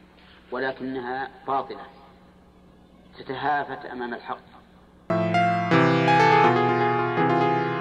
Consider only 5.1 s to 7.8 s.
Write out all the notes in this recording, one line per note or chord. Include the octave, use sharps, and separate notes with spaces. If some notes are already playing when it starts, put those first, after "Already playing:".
Already playing: A2 F3 E5
F5
C3 E3
G#5
A4
G#4
B2 F4
G#4
F4
G#4
F4
C3 E3 G#4
F4
G#4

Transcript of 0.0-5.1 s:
ولكنها باطلة تتهافت أمام الحق